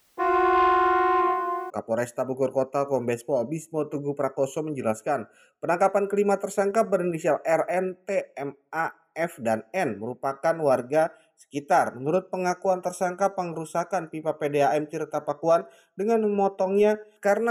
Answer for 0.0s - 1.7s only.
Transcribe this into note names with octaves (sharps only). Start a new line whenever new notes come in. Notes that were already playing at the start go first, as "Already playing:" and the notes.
F4 F#4